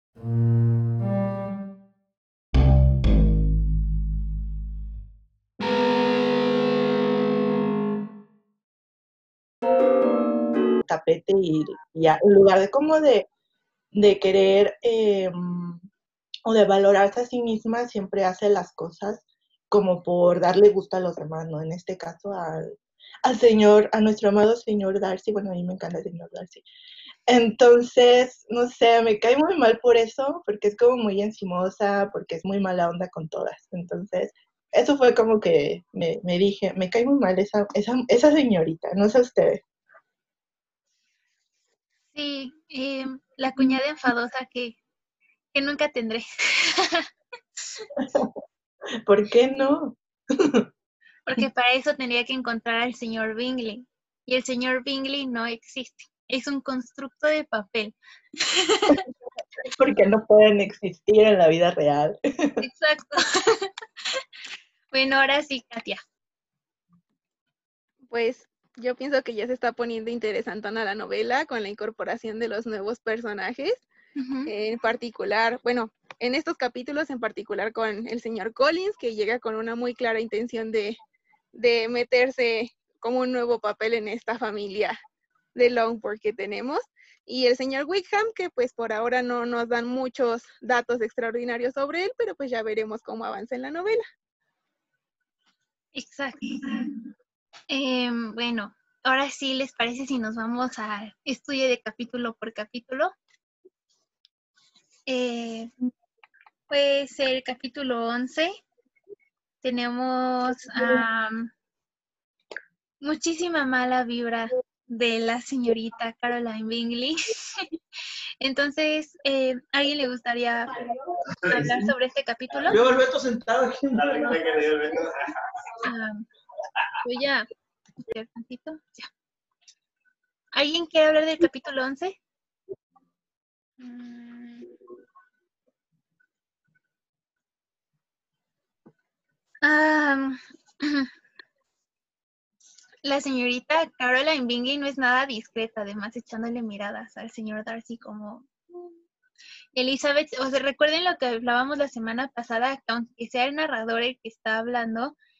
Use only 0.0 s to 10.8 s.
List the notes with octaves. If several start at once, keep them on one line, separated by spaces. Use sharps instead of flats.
A#2
G3
C2
G#1
G#3 B3 A#4
B3 A#4 C5 F5 A#5
C#4 D4 G4 B4 D6 E6
A#3 B3 D#4 A#4 D5
A#3 C#4 D4 F#4 A4 A#4